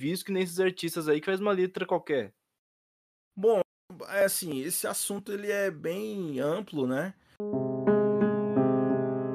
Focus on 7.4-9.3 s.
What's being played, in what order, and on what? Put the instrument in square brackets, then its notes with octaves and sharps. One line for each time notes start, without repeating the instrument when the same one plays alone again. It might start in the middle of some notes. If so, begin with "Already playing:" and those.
Already playing: [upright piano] G#3
C3
G#3
G#3
C3
C3